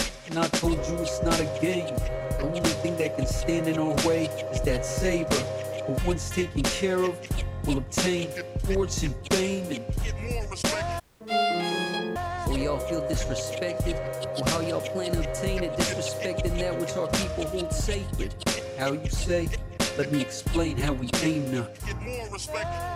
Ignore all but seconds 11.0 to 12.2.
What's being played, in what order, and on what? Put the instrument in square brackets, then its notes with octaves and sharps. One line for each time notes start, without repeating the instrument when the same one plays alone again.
[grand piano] A3
[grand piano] G#3 [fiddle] F5
[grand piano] F3
[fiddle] G#5
[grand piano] F#3
A3